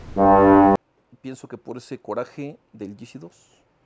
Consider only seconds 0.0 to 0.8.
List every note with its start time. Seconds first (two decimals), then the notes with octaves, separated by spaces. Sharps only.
0.17 G2